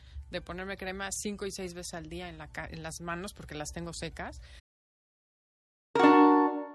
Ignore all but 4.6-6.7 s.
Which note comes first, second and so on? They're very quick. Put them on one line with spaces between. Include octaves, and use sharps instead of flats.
A#4 F#4 D4